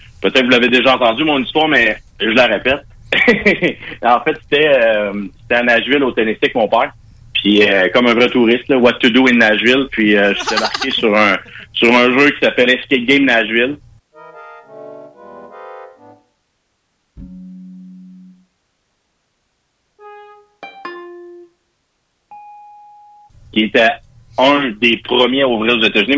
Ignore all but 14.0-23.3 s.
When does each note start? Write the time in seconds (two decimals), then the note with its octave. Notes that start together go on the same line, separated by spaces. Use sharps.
14.14 E3 E4 A#4 D#5
14.34 G#4 A#4 D#5 F5 A5
14.64 B2 D3 A3 C#4
15.14 E2 G3 G#3 F4 B4
15.50 G4 A4 B4 C5 D#5 F5
15.96 A2 B3 D4
17.17 F#3 C#4
20.00 G#4
20.63 G5
20.85 F4
22.31 G#5